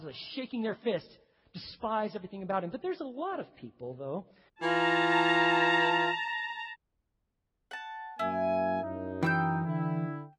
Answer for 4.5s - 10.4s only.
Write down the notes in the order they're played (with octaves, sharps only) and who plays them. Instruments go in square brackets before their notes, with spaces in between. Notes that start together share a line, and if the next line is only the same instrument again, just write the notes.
[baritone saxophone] E3 [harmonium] F4 [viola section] A5 A#5
[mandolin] F#5 A5
[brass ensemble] F#2 A#3 G#5 [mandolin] E4
[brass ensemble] F#2 D#4
[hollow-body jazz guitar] E3 [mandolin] G5 E6 G6
[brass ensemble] D3 E4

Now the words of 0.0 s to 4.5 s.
a shaking their fist, despise everything about him. But there's a lot of people, though,